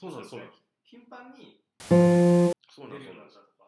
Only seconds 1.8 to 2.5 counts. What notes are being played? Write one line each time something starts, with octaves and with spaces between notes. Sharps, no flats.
F3